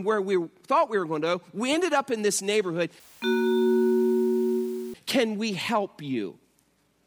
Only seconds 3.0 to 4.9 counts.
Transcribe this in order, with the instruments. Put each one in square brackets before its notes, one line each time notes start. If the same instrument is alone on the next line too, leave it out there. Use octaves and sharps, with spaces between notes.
[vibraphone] A#3 F#4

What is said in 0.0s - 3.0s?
where we thought we were going to go. We ended up in this neighborhood.